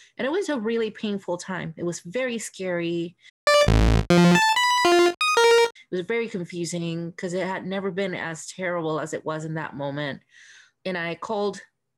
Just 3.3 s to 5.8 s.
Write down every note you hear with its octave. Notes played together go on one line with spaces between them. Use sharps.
D5
A1
F3
A5
B5
F4
D#6
A#4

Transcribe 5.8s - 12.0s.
It was very confusing because it had never been as terrible as it was in that moment. And I called